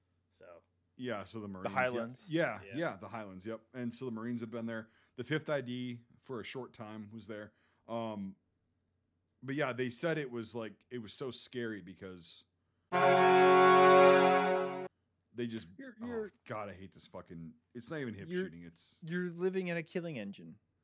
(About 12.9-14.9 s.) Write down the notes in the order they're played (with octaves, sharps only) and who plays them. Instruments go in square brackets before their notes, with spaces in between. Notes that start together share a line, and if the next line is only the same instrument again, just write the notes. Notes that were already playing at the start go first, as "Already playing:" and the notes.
[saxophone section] C#3 F#3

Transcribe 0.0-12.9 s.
So Yeah, so the Marines, yeah. Highlands. Yeah, yeah, Yeah. the Highlands. Yep, and so the Marines have been there. The Fifth ID for a short time was there. Um, but yeah, they said it was like it was so scary because